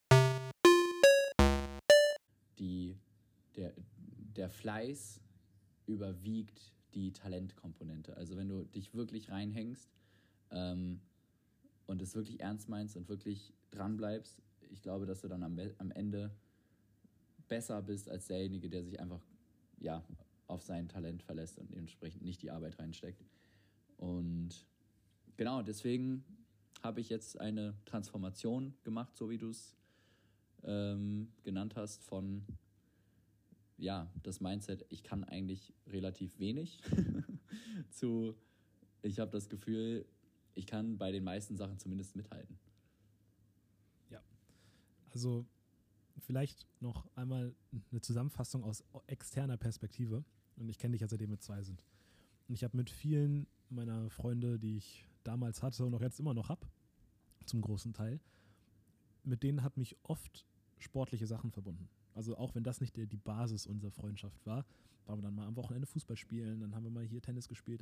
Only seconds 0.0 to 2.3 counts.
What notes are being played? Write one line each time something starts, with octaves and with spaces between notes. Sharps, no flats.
C3
F4
C#5
C#2
D5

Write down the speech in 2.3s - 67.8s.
die, der, der Fleiß überwiegt die Talentkomponente. Also wenn du dich wirklich reinhängst ähm, und es wirklich ernst meinst und wirklich dran bleibst, ich glaube, dass du dann am, am Ende besser bist als derjenige, der sich einfach ja, auf sein Talent verlässt und dementsprechend nicht die Arbeit reinsteckt. Und genau, deswegen habe ich jetzt eine Transformation gemacht, so wie du es ähm, genannt hast, von ja, das Mindset, ich kann eigentlich relativ wenig, zu ich habe das Gefühl, ich kann bei den meisten Sachen zumindest mithalten. Ja, also vielleicht noch einmal eine Zusammenfassung aus externer Perspektive. Und ich kenne dich ja seitdem wir zwei sind. Und ich habe mit vielen meiner Freunde, die ich damals hatte und auch jetzt immer noch habe, zum großen Teil, mit denen hat mich oft sportliche Sachen verbunden. Also auch wenn das nicht die, Basis unserer Freundschaft war, waren wir dann mal am Wochenende Fußball spielen, dann haben wir mal hier Tennis gespielt,